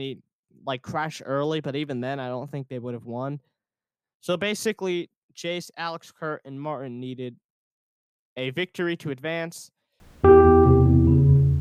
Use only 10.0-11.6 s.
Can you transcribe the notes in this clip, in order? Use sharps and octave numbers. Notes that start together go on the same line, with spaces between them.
E2 G4
E2
C3
E2
C#3
E2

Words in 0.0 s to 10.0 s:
he like crash early. But even then, I don't think they would have won. So basically, Chase, Alex, Kurt, and Martin needed a victory to advance.